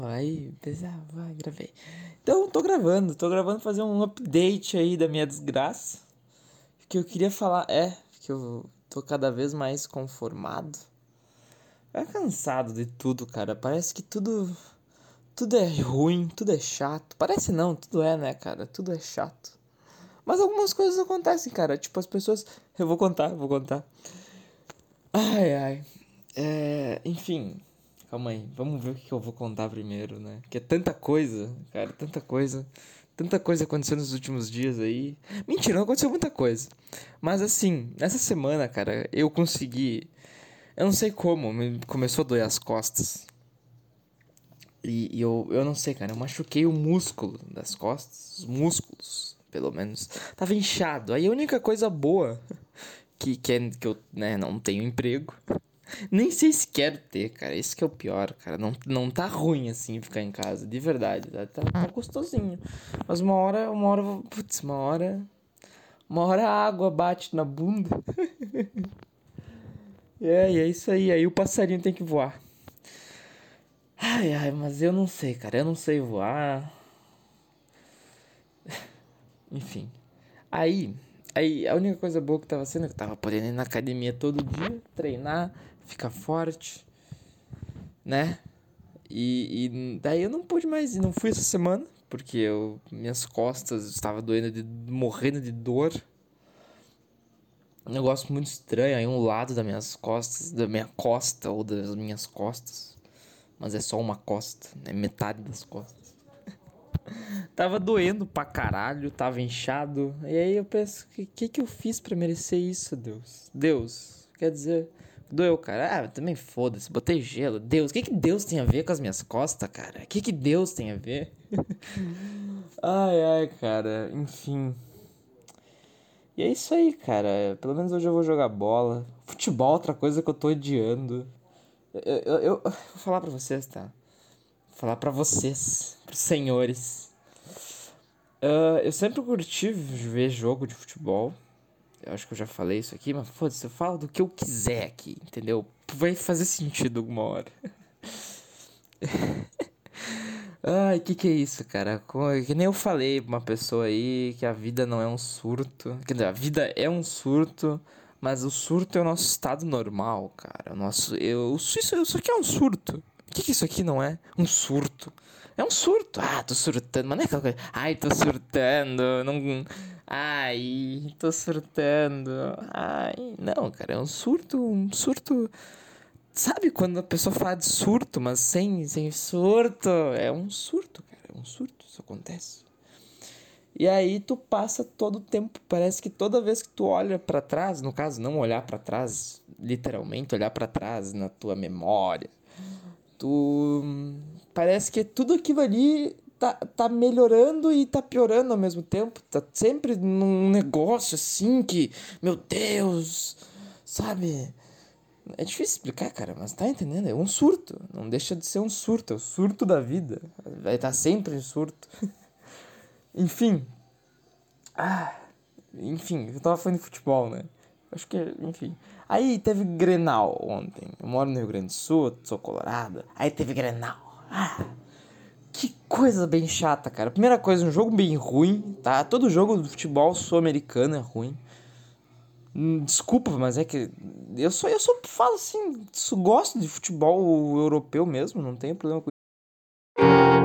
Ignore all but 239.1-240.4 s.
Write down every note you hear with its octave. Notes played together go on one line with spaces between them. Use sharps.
F1 C#4 G4 A#4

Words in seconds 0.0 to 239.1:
Aí, pensar, vai, gravei. Então, tô gravando, tô gravando fazer um update aí da minha desgraça. O que eu queria falar é que eu tô cada vez mais conformado. É cansado de tudo, cara. Parece que tudo tudo é ruim, tudo é chato. Parece não, tudo é, né, cara? Tudo é chato. Mas algumas coisas acontecem, cara. Tipo, as pessoas. Eu vou contar, vou contar. Ai, ai. É. Enfim. Calma aí. Vamos ver o que eu vou contar primeiro, né? Que é tanta coisa, cara. Tanta coisa. Tanta coisa aconteceu nos últimos dias aí. Mentira, não aconteceu muita coisa. Mas assim, nessa semana, cara, eu consegui. Eu não sei como, me começou a doer as costas. E, e, eu, eu não sei, cara, eu machuquei o músculo das costas, os músculos, pelo menos. Tava inchado. Aí a única coisa boa que, que é que eu né, não tenho emprego. Nem sei se quero ter, cara. Isso que é o pior, cara. Não, não tá ruim assim ficar em casa, de verdade. Tá, tá, tá gostosinho. Mas uma hora, uma hora, putz, uma hora. Uma hora a água bate na bunda. é, e é isso aí. Aí o passarinho tem que voar. Ai, ai, mas eu não sei, cara. Eu não sei voar. Enfim. Aí, aí a única coisa boa que tava sendo é que tava podendo ir na academia todo dia, treinar, ficar forte, né? E, e daí eu não pude mais ir, não fui essa semana, porque eu, minhas costas estavam doendo, de, morrendo de dor. Um negócio muito estranho, aí um lado das minhas costas, da minha costa ou das minhas costas mas é só uma costa, é metade das costas. tava doendo pra caralho, tava inchado. E aí eu penso, o que, que eu fiz para merecer isso, Deus? Deus, quer dizer, doeu, cara. Ah, também foda-se, botei gelo. Deus, o que que Deus tem a ver com as minhas costas, cara? O que que Deus tem a ver? ai, ai, cara, enfim. E é isso aí, cara. Pelo menos hoje eu vou jogar bola. Futebol, outra coisa que eu tô odiando. Eu, eu, eu vou falar pra vocês, tá? Vou falar pra vocês, pros senhores. Uh, eu sempre curti ver jogo de futebol. Eu acho que eu já falei isso aqui, mas foda-se, eu falo do que eu quiser aqui, entendeu? Vai fazer sentido alguma hora. Ai, que que é isso, cara? Que nem eu falei pra uma pessoa aí que a vida não é um surto. Quer dizer, a vida é um surto, mas o surto é o nosso estado normal, cara. O nosso. Eu, isso, isso aqui é um surto. O que, que isso aqui não é? Um surto. É um surto. Ah, tô surtando. Mas não é aquela coisa. Ai, tô surtando. Não. Ai, tô surtando. Ai. Não, cara, é um surto. Um surto Sabe quando a pessoa fala de surto, mas sem, sem surto? É um surto, cara. É um surto. Isso acontece. E aí tu passa todo o tempo, parece que toda vez que tu olha para trás, no caso não olhar para trás, literalmente olhar para trás na tua memória, tu parece que tudo aquilo ali tá, tá melhorando e tá piorando ao mesmo tempo, tá sempre num negócio assim que, meu Deus, sabe? É difícil explicar, cara, mas tá entendendo? É um surto. Não deixa de ser um surto. É o surto da vida. Vai estar sempre em surto. enfim. Ah, enfim, eu tava falando de futebol, né? Acho que, enfim. Aí teve Grenal ontem. Eu moro no Rio Grande do Sul, sou colorado. Aí teve Grenal. Ah, que coisa bem chata, cara. Primeira coisa, um jogo bem ruim, tá? Todo jogo do futebol sul-americano é ruim. Hum, desculpa, mas é que eu só eu só falo assim, gosto de futebol europeu mesmo, não tenho problema com